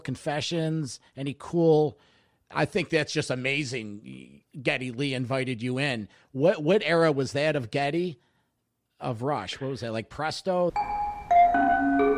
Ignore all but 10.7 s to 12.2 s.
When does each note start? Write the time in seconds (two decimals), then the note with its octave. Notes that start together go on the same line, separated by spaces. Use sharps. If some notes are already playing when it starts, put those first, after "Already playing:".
10.76 G#5
11.31 F5
11.54 C#4
11.99 G#4